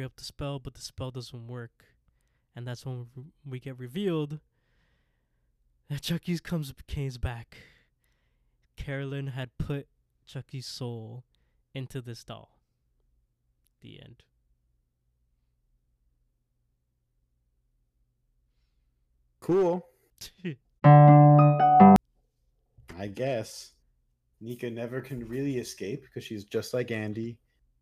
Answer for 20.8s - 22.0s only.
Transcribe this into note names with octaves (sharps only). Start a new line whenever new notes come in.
D3
D4
D#6
F#5
G2